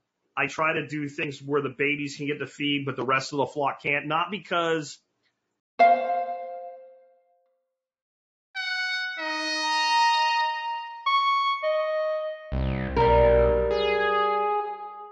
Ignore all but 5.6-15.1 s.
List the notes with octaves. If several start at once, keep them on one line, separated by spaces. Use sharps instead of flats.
C5 F5
F#5
D#4 D#5
A#5
C#6
D#5
C2
B1 G3 A#4
G#4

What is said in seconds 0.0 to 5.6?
I try to do things where the babies can get the feed, but the rest of the flock can't. Not because